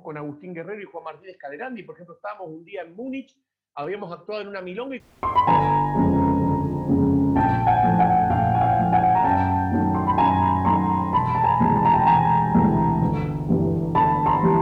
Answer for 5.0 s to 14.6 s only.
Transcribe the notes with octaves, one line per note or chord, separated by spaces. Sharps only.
C6
B5
G1 G#5 A#5
F2 C#3 F3 G#3
G1
F2 C#3 F3 G#3
A#1 G5 A5
F#5 G#5
A2 F3 A3
F#5 G#5
A#1 F5 G5
G#5
F5 G5
A2 F3 A3
F#5 G#5
A#5
F#2 G5 A5
D#3 F#3 A3
C6
B5
F#2 G#5 A#5
D#3 F#3 A3 A#5 C6
E1 A5 B5
A5
G#5 A#5
D2 C3 E3 G#3
A5
A#5
G5 A5
E1 G#5 A#5
D2 C3 E3 G#3
G1
G2 E3 G3
G1 A5 B5
A#5 C6
E3 G3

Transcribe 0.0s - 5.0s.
con Agustín Guerrero y Juan Martínez Caderandi, por ejemplo, estábamos un día en Múnich, habíamos actuado en una milonga y